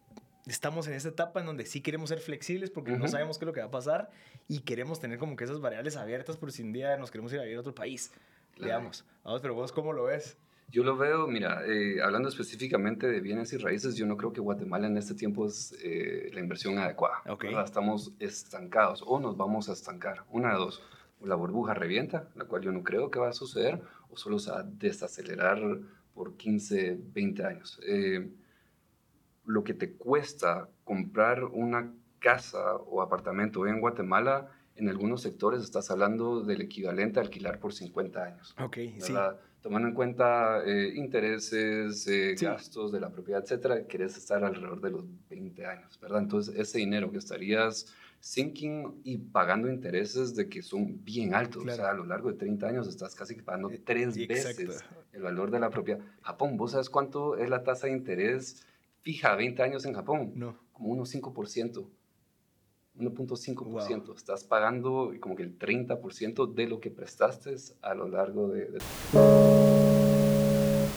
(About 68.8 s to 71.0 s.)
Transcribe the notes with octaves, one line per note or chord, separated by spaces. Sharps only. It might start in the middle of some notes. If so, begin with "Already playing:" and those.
D3 G#3 C#5